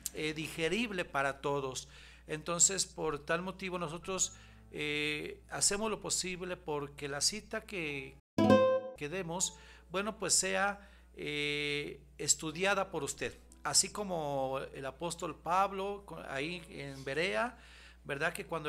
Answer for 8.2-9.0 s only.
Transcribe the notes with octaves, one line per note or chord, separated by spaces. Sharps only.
E4
B3
C5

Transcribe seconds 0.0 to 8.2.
eh, digerible para todos. Entonces, por tal motivo nosotros eh, hacemos lo posible porque la cita que,